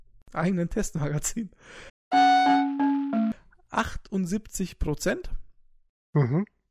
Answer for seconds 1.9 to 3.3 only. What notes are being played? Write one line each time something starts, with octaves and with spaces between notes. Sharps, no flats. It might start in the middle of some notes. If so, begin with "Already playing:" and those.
C#4 F#5
C#4
C#4
A3